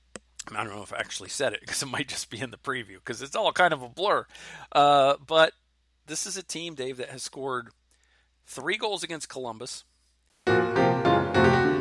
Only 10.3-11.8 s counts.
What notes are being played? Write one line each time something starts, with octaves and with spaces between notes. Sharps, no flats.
A#2 F3 A#3 F#4
C3 F3 A#3 G4
F#2 C#3 E3 G#3 F4
F2 C3 F3 A3 F#4
G4
F#4
D3